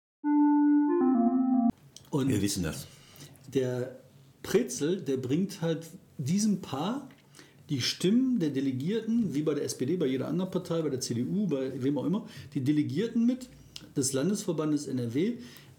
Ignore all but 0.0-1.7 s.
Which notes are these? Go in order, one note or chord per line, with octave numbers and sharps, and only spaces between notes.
D4
F4
C4
A#3
C4
A#3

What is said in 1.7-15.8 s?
Und Wir wissen das. der Prezel, der bringt halt diesem Paar die Stimmen der Delegierten, wie bei der SPD, bei jeder anderen Partei, bei der CDU, bei wem auch immer, die Delegierten mit des Landesverbandes NRW,